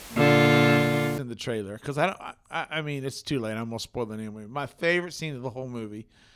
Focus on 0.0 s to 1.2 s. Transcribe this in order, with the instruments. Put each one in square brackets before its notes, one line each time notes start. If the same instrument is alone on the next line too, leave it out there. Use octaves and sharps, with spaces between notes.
[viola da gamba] A#2 D3 F4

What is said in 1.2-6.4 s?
in the trailer because I don't. I, I mean, it's too late. I'm gonna spoil it anyway. My favorite scene of the whole movie